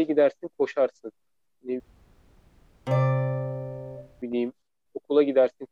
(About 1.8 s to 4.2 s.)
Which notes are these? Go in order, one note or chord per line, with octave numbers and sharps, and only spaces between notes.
C3 D5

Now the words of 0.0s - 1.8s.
gidersin koşarsın. Ne